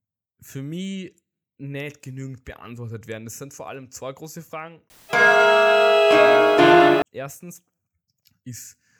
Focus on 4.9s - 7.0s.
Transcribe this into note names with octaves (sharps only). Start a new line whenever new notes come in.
G#3 A#3 G#4 E5
B2 A#3 D#4 D#5
G2 D3 E3 D4 F4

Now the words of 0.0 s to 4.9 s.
für mich nicht genügend beantwortet werden. Das sind vor allem zwei große Fragen.